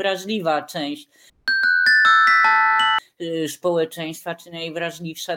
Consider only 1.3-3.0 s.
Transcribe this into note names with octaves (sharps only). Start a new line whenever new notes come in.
G6
F#6
A6
E6
B6
A5
F#7